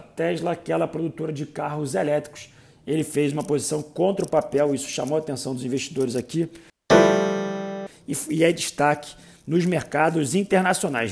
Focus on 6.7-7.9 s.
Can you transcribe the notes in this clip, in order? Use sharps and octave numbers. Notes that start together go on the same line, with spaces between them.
F3 G3 A3 E4 B4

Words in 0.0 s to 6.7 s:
Tesla, aquela produtora de carros elétricos. Ele fez uma posição contra o papel, isso chamou a atenção dos investidores aqui